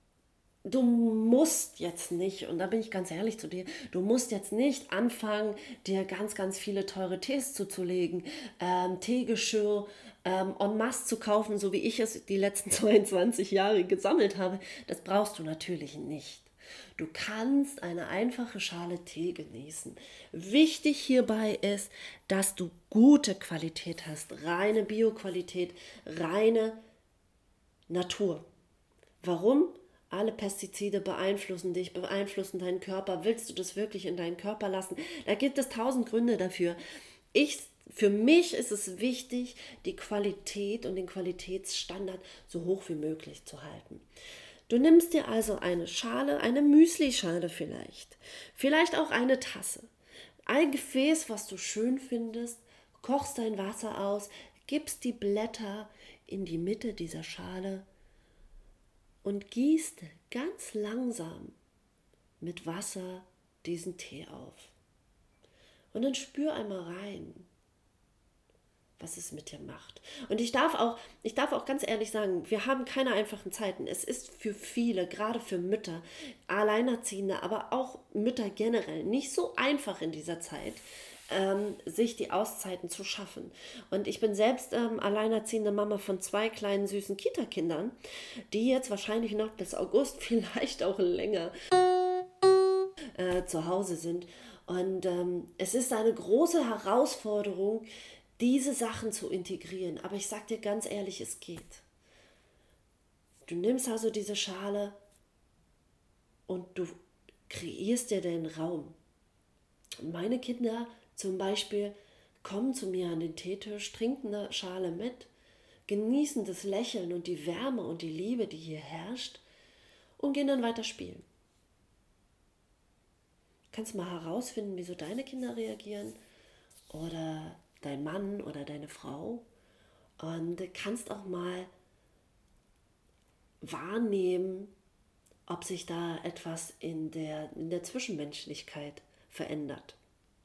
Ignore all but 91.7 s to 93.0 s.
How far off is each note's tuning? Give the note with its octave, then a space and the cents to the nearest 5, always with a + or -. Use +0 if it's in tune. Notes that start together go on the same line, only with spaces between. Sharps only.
F#4 -20
F#4 +45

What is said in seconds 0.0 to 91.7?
du musst jetzt nicht, und da bin ich ganz ehrlich zu dir, du musst jetzt nicht anfangen, dir ganz, ganz viele teure Tees zuzulegen, ähm, Teegeschirr ähm, en masse zu kaufen, so wie ich es die letzten 22 Jahre gesammelt habe. Das brauchst du natürlich nicht. Du kannst eine einfache Schale Tee genießen. Wichtig hierbei ist, dass du gute Qualität hast, reine Bioqualität, reine Natur. Warum? Alle Pestizide beeinflussen dich, beeinflussen deinen Körper. Willst du das wirklich in deinen Körper lassen? Da gibt es tausend Gründe dafür. Ich, für mich ist es wichtig, die Qualität und den Qualitätsstandard so hoch wie möglich zu halten. Du nimmst dir also eine Schale, eine Müslischale vielleicht, vielleicht auch eine Tasse, ein Gefäß, was du schön findest, kochst dein Wasser aus, gibst die Blätter in die Mitte dieser Schale und gießt ganz langsam mit Wasser diesen Tee auf. Und dann spür einmal rein, was es mit dir macht. Und ich darf auch, ich darf auch ganz ehrlich sagen, wir haben keine einfachen Zeiten. Es ist für viele, gerade für Mütter, Alleinerziehende, aber auch Mütter generell, nicht so einfach in dieser Zeit, ähm, sich die Auszeiten zu schaffen. Und ich bin selbst ähm, alleinerziehende Mama von zwei kleinen süßen Kita-Kindern, die jetzt wahrscheinlich noch bis August, vielleicht auch länger